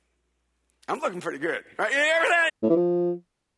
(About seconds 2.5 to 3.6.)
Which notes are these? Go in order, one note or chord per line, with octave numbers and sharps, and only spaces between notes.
A2
E3
F3